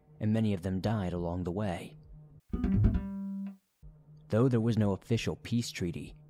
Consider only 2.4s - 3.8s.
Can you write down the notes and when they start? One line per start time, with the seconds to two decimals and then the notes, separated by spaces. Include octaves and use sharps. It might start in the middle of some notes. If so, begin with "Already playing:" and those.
2.53 B3
2.64 G3
2.74 G#2
2.84 A3
2.95 G3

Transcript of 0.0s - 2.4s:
and many of them died along the way.